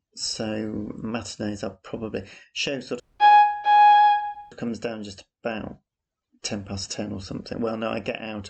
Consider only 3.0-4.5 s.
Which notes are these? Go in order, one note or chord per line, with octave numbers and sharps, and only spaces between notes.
G#5
G#5